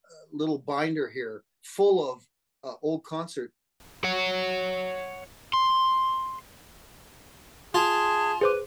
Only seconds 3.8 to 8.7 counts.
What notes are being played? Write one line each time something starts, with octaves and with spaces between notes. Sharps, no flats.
C#5 F#5
C6
F4 G#4 A5
G#4 B4 C5 D6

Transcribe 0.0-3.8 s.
little binder here full of uh, old concert